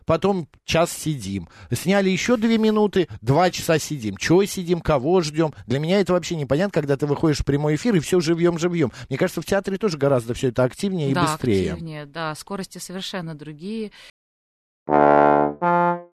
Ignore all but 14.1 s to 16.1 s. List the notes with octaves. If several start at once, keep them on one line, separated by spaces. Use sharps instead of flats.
D2
F3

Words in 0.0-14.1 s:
потом час сидим. Сняли еще две минуты, два часа сидим. Чего сидим, кого ждем? Для меня это вообще непонятно, когда ты выходишь в прямой эфир и все живьем-живьем. Мне кажется, в театре тоже гораздо все это активнее и да, быстрее. активнее, да, скорости совершенно другие.